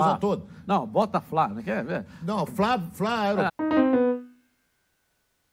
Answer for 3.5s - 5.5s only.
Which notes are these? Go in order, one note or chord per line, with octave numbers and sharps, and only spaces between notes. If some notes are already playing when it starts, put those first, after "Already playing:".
D#4
D#4
C4
B3